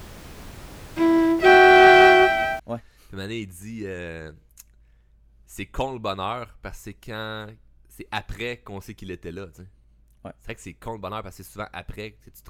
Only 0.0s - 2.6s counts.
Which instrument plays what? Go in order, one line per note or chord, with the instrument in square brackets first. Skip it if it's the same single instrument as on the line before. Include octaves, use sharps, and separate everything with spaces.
[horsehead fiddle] E4
[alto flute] F#4 [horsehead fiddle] E5 G5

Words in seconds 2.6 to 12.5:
Ouais. Puis Mané, il dit C'est con le bonheur parce que c'est quand. C'est après qu'on sait qu'il était là, tu sais. Ouais. C'est vrai que c'est con le bonheur parce que c'est souvent après que tu te